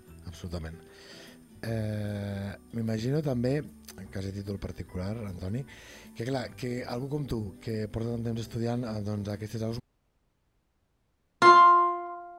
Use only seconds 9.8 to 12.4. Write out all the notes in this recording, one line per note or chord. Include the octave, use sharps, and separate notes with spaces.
F4 C6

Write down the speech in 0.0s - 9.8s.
absolutament. Eh, M'imagino també, en cas de títol particular, Antoni, que clar, que algú com tu, que porta tant temps estudiant eh, doncs, aquestes aus